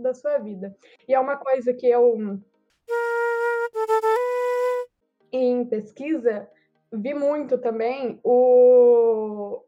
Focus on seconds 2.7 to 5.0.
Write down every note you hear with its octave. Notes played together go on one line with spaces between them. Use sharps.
A#4
A4
A4
A4
B4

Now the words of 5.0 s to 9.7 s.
em pesquisa, vi muito também o,